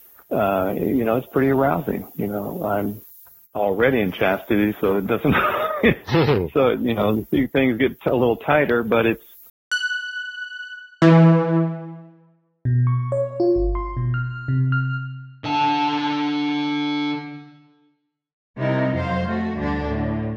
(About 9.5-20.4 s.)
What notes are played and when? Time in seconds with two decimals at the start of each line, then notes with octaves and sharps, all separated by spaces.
9.72 F#6
11.02 E3
12.65 B2
12.87 C#6
13.12 C#5
13.40 F4
13.56 G1
13.75 C6
13.97 B2
14.14 F6
14.48 C3
14.72 F6
15.44 D3 A5
18.57 C3 G3 D#4 E4 A#4
18.94 F2 F#3 C5 F5
19.27 A3 F#4
19.55 D2 G2 D3 D4
19.86 A2 D3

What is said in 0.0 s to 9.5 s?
uh, you know, it's pretty arousing. You know, I'm already in chastity, so it doesn't, so, you know, things get a little tighter, but it's,